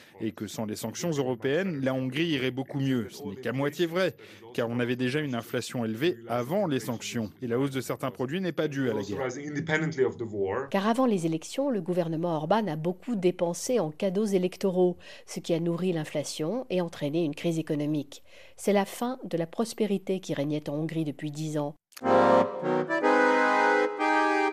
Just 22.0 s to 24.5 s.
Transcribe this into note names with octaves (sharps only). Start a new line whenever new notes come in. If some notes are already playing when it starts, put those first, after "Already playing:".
G#2 F3 G3 A#3 C4
B2 D#3 F#3
E4 D5
G#3 C4 D#4 G#4 B4
D#4 G4 G#4 G5